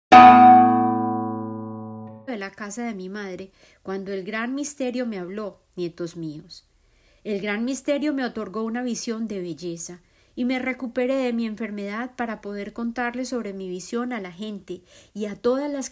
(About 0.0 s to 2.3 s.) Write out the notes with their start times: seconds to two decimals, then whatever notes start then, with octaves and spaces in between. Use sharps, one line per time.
0.12 A2 B3 F#5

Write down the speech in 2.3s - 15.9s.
de la casa de mi madre cuando el gran misterio me habló, nietos míos. El gran misterio me otorgó una visión de belleza, y me recuperé de mi enfermedad para poder contarle sobre mi visión a la gente y a todas las